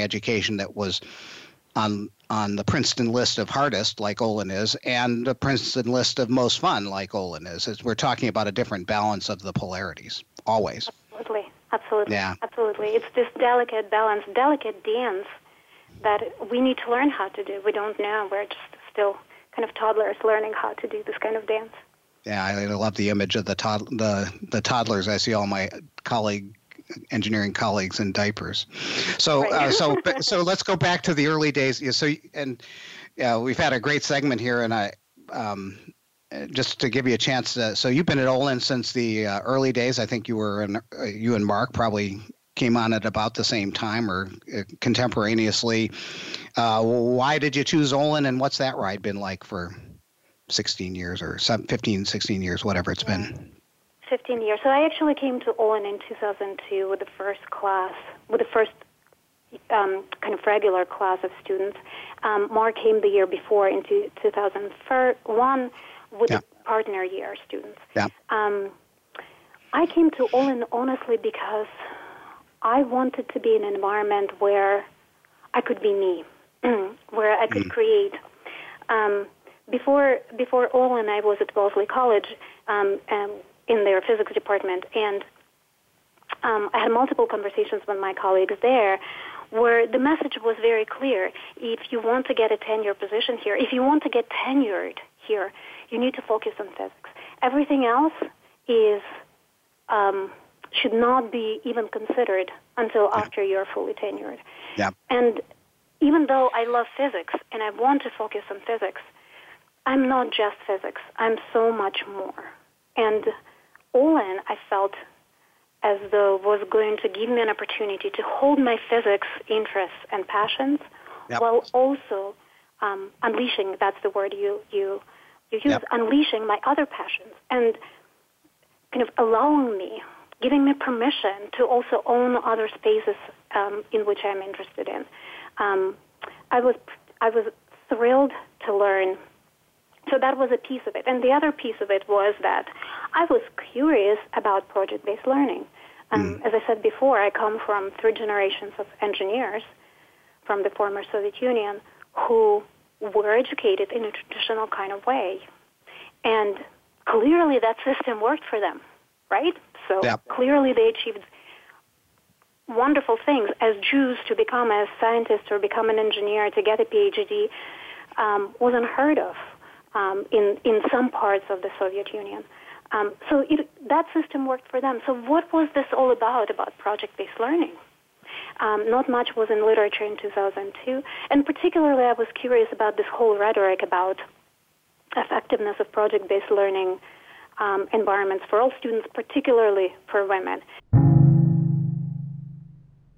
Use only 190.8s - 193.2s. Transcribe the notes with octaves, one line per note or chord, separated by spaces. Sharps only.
A#2 C#3 E3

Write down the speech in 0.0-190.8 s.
education that was on on the Princeton list of hardest, like Olin is, and the Princeton list of most fun, like Olin is. we're talking about a different balance of the polarities, always. Absolutely. Absolutely. Yeah. Absolutely. It's this delicate balance, delicate dance that we need to learn how to do. We don't know. We're just still kind of toddlers learning how to do this kind of dance. Yeah, I love the image of the tod- the the toddlers. I see all my colleague engineering colleagues in diapers. So right. uh, so so let's go back to the early days. So and yeah, we've had a great segment here, and I um, just to give you a chance. To, so you've been at Olin since the uh, early days. I think you were in, uh, you and Mark probably came on at about the same time or uh, contemporaneously. Uh, why did you choose Olin, and what's that ride been like for 16 years or 15, 16 years, whatever it's been? 15 years. So I actually came to Olin in 2002 with the first class, with the first um, kind of regular class of students. Um, Mark came the year before into 2001 with yeah. partner year students. Yeah. Um, I came to Olin honestly because I wanted to be in an environment where I could be me, where I could mm. create. Um, before before Olin, I was at Wellesley College um, in their physics department, and um, I had multiple conversations with my colleagues there where the message was very clear. If you want to get a tenure position here, if you want to get tenured here, you need to focus on physics. Everything else is um, should not be even considered until yeah. after you're fully tenured. Yeah. And even though I love physics and I want to focus on physics, I'm not just physics. I'm so much more. And Olin, I felt as though was going to give me an opportunity to hold my physics interests and passions yep. while also um, unleashing, that's the word you, you, you use, yep. unleashing my other passions and kind of allowing me, giving me permission to also own other spaces um, in which I'm interested in. Um, I was, I was thrilled to learn so that was a piece of it. And the other piece of it was that I was curious about project based learning. Um, mm. As I said before, I come from three generations of engineers from the former Soviet Union who were educated in a traditional kind of way. And clearly that system worked for them, right? So yeah. clearly they achieved wonderful things as Jews to become a scientist or become an engineer to get a PhD um, was unheard of um, in in some parts of the Soviet Union. Um, so it, that system worked for them. So what was this all about? About project-based learning? Um, not much was in literature in 2002, and particularly I was curious about this whole rhetoric about effectiveness of project-based learning um, environments for all students, particularly for women.